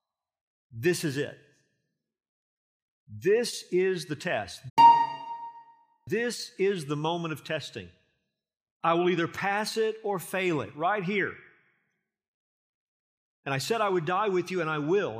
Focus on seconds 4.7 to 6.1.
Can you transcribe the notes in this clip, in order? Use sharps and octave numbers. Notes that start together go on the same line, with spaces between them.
A#5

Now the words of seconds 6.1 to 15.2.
This is the moment of testing. I will either pass it or fail it right here. And I said I would die with you, and I will.